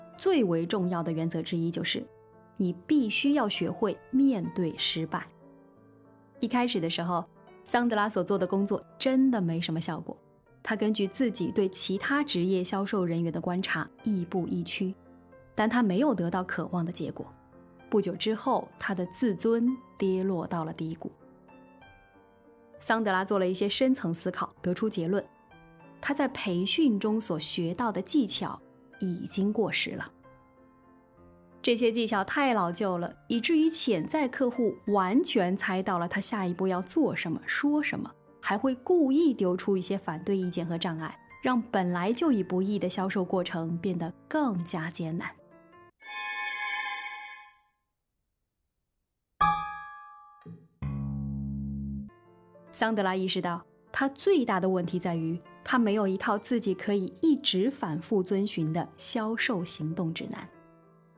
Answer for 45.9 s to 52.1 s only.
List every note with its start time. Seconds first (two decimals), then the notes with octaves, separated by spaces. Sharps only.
46.05 G#5 C6 A6 C#7
49.41 G#5 D6 D#6
50.82 C#2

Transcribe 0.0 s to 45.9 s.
最为重要的原则之一就是。你必须要学会面对失败。一开始的时候，桑德拉所做的工作真的没什么效果。他根据自己对其他职业销售人员的观察，亦步亦趋，但他没有得到渴望的结果。不久之后，他的自尊跌落到了低谷。桑德拉做了一些深层思考，得出结论：他在培训中所学到的技巧已经过时了。这些技巧太老旧了，以至于潜在客户完全猜到了他下一步要做什么、说什么，还会故意丢出一些反对意见和障碍，让本来就已不易的销售过程变得更加艰难。